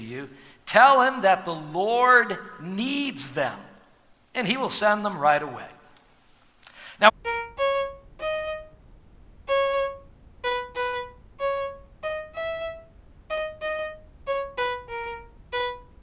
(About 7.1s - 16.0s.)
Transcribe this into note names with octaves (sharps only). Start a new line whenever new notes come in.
A#4
C#5
D#5
C#5
B4
B4
C#5
D#5
E5
D#5
D#5
C#5
B4
A#4
B4